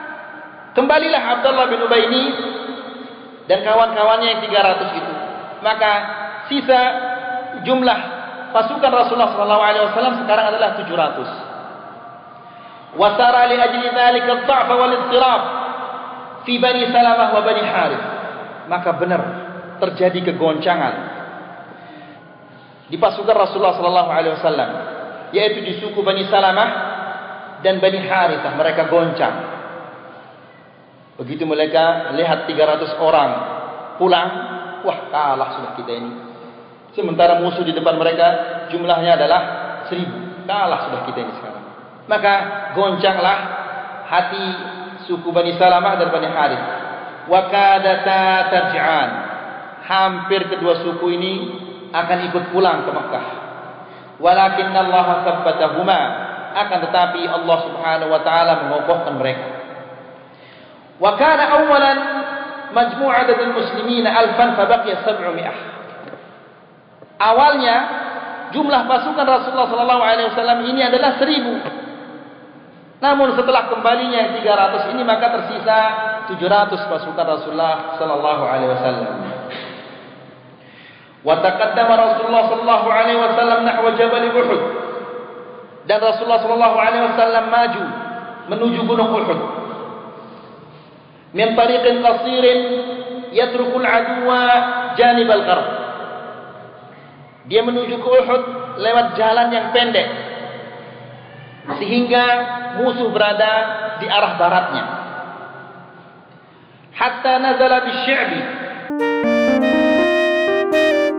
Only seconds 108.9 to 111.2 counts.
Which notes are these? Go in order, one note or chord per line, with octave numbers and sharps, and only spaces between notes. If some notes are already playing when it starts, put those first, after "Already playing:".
Already playing: D4
A#4
A#3 D5
C4
D#5
D#4
F4
G4
D#4 D#5
D5